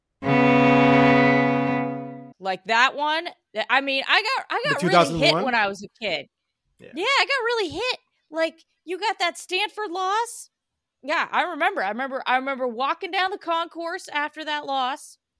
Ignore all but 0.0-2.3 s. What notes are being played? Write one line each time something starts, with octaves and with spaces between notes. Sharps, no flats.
C#3 B3